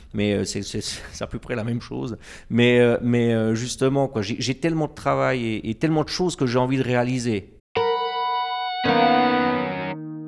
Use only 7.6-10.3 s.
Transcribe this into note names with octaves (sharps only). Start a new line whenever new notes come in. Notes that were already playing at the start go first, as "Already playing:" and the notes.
A#4 F#5 B5
D#3 A#3 B3 C#4 A#4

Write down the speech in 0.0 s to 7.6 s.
Mais euh, c'est- à peu près la même chose. Mais, euh, mais euh, justement, quoi, j'ai tellement de travail et, et tellement de choses que j'ai envie de réaliser.